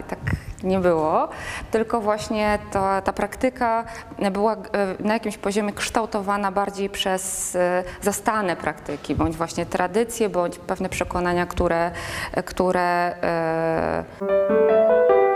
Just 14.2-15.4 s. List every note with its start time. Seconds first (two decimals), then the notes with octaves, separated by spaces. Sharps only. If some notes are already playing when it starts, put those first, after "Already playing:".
Already playing: G3
14.29 D5
14.49 A3
14.69 E5
14.89 B4
15.09 G4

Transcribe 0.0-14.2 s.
Tak nie było, tylko właśnie to, ta praktyka była e, na jakimś poziomie kształtowana bardziej przez e, zastane praktyki, bądź właśnie tradycje, bądź pewne przekonania, które, które